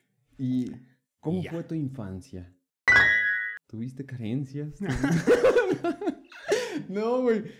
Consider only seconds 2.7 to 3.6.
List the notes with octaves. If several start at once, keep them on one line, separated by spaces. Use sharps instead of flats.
F#6 G#6 A#6 B6